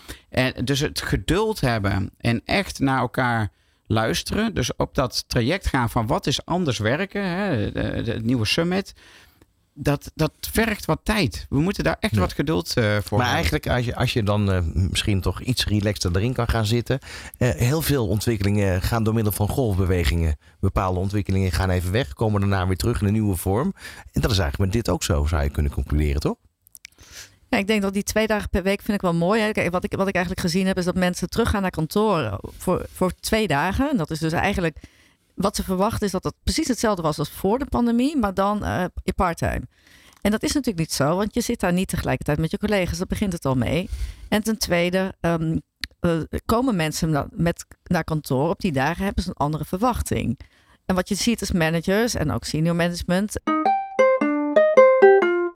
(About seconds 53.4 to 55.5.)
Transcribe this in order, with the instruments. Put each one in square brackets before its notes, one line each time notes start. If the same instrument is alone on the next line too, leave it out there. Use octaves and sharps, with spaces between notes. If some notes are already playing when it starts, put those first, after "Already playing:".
[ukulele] D#4
G5
C5
D4
D#5
C5
G4
F4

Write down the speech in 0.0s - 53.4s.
En dus het geduld hebben en echt naar elkaar luisteren. Dus op dat traject gaan van wat is anders werken. Hè? Het nieuwe summit dat, dat vergt wat tijd. We moeten daar echt wat geduld uh, voor Maar eigenlijk, als je, als je dan uh, misschien toch iets relaxter erin kan gaan zitten. Uh, heel veel ontwikkelingen gaan door middel van golfbewegingen. Bepaalde ontwikkelingen gaan even weg, komen daarna weer terug in een nieuwe vorm. En dat is eigenlijk met dit ook zo, zou je kunnen concluderen, toch? Ja, ik denk dat die twee dagen per week vind ik wel mooi. Kijk, wat, ik, wat ik eigenlijk gezien heb, is dat mensen teruggaan naar kantoor voor, voor twee dagen. En dat is dus eigenlijk wat ze verwachten is dat het precies hetzelfde was als voor de pandemie, maar dan uh, part-time. En dat is natuurlijk niet zo, want je zit daar niet tegelijkertijd met je collega's. Dat begint het al mee. En ten tweede um, uh, komen mensen met, naar kantoor. Op die dagen hebben ze een andere verwachting. En wat je ziet is managers en ook senior management.